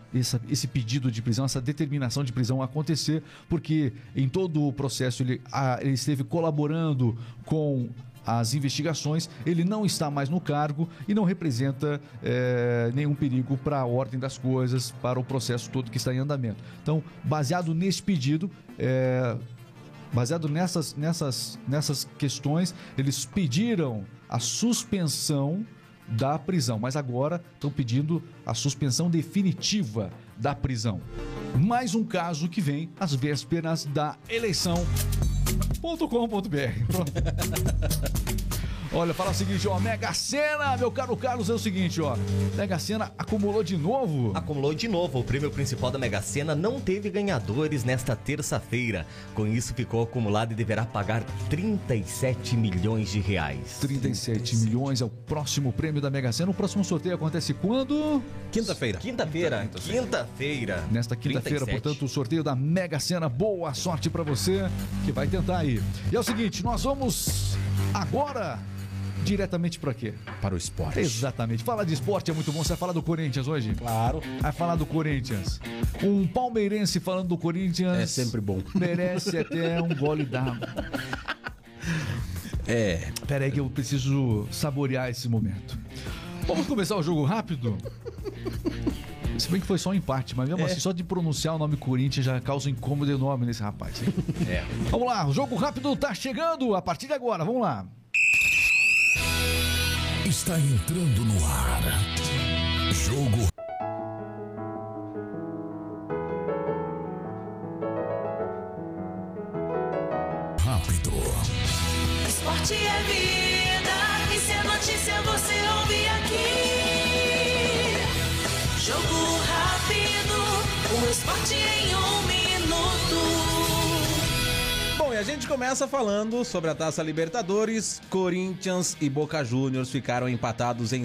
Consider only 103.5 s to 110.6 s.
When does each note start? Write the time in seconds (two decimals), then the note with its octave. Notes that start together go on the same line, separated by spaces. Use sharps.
103.58 E5
103.69 F#5
103.80 A2 E5 G#5
103.99 A2
104.18 G#3
104.38 G#3
104.57 A2
104.75 A2
104.95 G#2
105.15 G#3
105.33 E3
105.53 G#2
105.71 G#2
105.90 G#3
106.10 E2 G#4 B4
106.29 F#3 G#4 B4
106.48 D#3 A4 C#5
106.67 E2 A4 C#5
106.86 E2
107.05 F#3
107.24 A2
107.44 G#3
107.63 E3
107.81 A2 A4 C#5
107.96 A2 B4 D#5
108.10 C#5 E5
108.21 G#3 E5 G#5
108.39 F#2 F#4 A4
108.58 G#3
108.77 E3
108.97 F#2
109.16 F#2
109.36 G#3
109.54 E2 E4 G#4
109.69 B4
109.73 F#3 F#4 A4
109.92 D#3 C#5 E5
110.11 E2 D#5 F#5
110.31 E2 E5 G#5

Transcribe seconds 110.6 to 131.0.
rápido. Esporte é vida, e se é notícia você ouve aqui. Começa falando sobre a Taça Libertadores. Corinthians e Boca Juniors ficaram empatados em